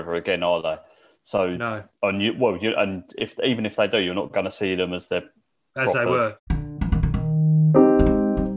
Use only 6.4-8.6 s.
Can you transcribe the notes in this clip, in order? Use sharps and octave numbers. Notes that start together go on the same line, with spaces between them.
D3
E3
D#3
D3
D#3
C4 D#4 G4
A3
G#3
G3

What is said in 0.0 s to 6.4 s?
ever again, are they? So no, and you well, you and if even if they do, you're not going to see them as their as they were